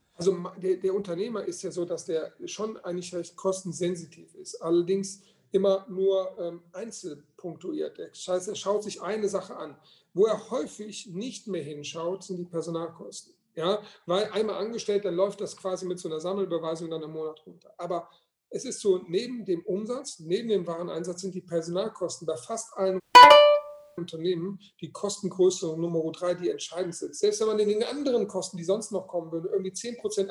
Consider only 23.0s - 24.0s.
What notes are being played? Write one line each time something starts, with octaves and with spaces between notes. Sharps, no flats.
B4
D4
D5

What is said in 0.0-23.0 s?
Also der, der Unternehmer ist ja so, dass der schon eigentlich recht kostensensitiv ist. Allerdings immer nur ähm, einzelpunktuiert. Das heißt, er schaut sich eine Sache an. Wo er häufig nicht mehr hinschaut, sind die Personalkosten. Ja, weil einmal angestellt, dann läuft das quasi mit so einer Sammelbeweisung dann im Monat runter. Aber es ist so, neben dem Umsatz, neben dem Wareneinsatz sind die Personalkosten bei fast allen